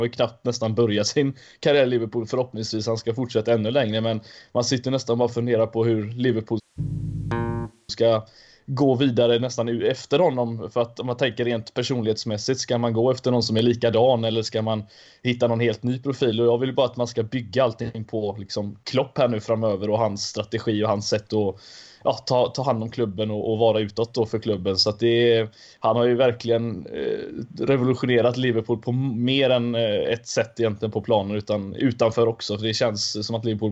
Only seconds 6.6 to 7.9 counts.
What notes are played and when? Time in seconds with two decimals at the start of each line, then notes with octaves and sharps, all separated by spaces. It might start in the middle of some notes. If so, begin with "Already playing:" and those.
6.78 G#1 C#3 E3
7.31 A#2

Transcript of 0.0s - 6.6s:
har knappt nästan börjat sin karriär i Liverpool förhoppningsvis han ska fortsätta ännu längre men man sitter nästan bara och funderar på hur Liverpool